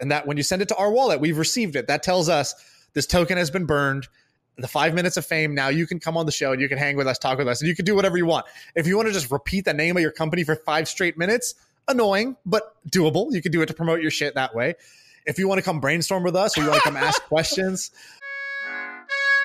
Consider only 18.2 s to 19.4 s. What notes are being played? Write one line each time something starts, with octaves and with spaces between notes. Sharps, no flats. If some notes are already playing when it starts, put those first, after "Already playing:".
Already playing: C#5
G#3 B3 D4 F4
C#5